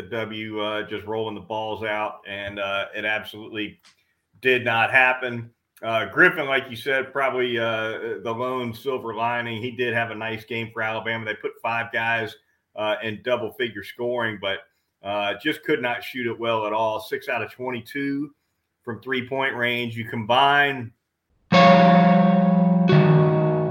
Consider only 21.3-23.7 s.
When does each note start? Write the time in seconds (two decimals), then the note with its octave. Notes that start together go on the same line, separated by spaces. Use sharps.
21.52 F3 G3 C#5 F5
22.89 D#3 F#4